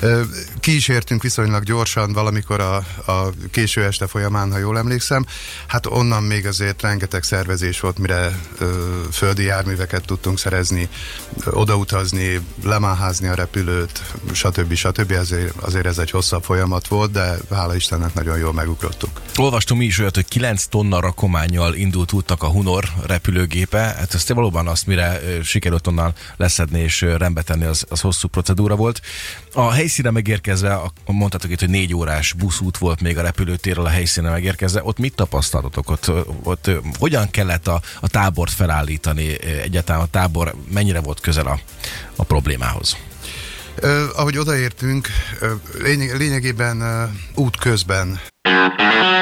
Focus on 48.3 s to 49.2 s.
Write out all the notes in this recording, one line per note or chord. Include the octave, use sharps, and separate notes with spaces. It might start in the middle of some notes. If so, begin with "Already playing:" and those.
F#2
G#2
A2
F#3